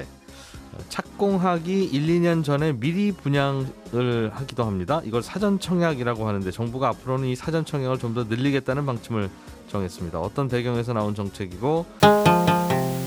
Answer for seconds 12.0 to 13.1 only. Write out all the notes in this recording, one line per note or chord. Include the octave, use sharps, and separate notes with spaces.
G#3
F3
F3
C3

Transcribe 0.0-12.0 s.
어, 착공하기 1, 2년 전에 미리 분양을 하기도 합니다. 이걸 사전 청약이라고 하는데 정부가 앞으로는 이 사전 청약을 좀더 늘리겠다는 방침을 정했습니다. 어떤 배경에서 나온 정책이고